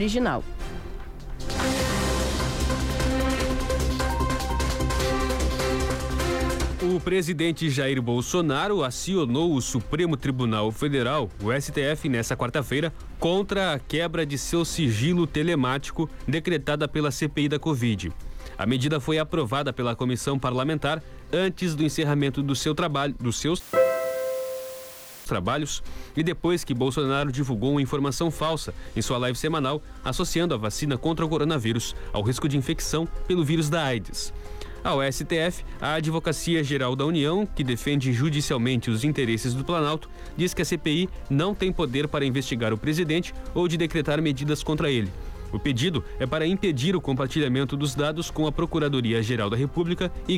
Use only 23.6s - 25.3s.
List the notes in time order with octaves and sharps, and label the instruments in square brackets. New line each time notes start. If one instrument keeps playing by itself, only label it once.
[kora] C5 E5